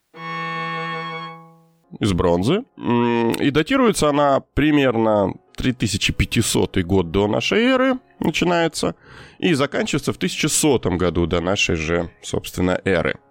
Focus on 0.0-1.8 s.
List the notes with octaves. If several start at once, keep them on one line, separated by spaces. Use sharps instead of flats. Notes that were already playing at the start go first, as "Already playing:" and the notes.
E3 C#6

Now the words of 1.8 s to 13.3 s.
из бронзы. И датируется она примерно 3500 год до нашей эры начинается и заканчивается в 1100 году до нашей же, собственно, эры.